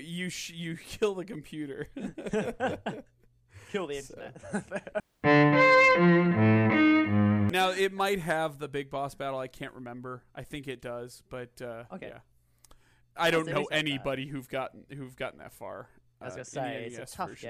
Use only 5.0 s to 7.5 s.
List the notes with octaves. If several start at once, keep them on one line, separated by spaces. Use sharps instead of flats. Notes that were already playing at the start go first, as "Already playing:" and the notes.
D3
C5
F3
A2
D#4
G#2